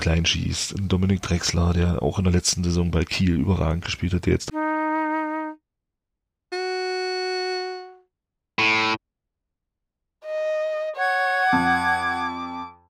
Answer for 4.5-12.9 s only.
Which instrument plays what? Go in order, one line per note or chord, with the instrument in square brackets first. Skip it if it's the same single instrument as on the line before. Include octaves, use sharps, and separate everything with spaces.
[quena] D#4
[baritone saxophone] F#4
[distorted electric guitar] A2
[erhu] D#5
[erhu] C#5 [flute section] F#5 G#6
[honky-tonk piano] F2 [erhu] D6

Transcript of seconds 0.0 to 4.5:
klein schießt. Dominik Drexler, der auch in der letzten Saison bei Kiel überragend gespielt hat, der jetzt